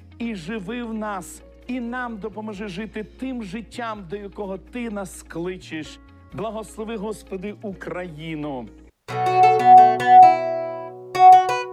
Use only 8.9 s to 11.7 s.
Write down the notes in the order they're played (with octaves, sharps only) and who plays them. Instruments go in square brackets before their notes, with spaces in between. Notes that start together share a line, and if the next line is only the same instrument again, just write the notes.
[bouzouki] B2 F#3 A3
F#4
A4
B3
A3
B3
E4
F#4
F#4
B4